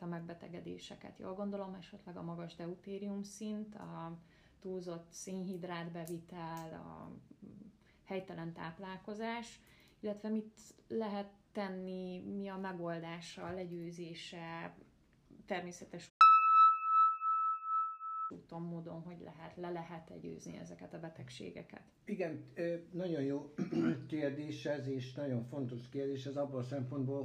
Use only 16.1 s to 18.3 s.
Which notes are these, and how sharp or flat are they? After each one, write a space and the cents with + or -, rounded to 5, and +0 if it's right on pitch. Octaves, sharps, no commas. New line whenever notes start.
E6 -15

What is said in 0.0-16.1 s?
a megbetegedéseket? Jól gondolom, esetleg a magas deutérium szint, a túlzott szénhidrát bevitel, a helytelen táplálkozás, illetve mit lehet tenni, mi a megoldása, a legyőzése, természetes